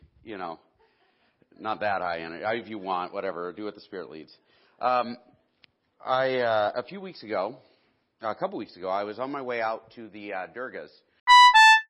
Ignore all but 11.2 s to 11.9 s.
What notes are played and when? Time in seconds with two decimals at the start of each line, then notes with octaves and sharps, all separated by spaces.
11.28 B5
11.54 A5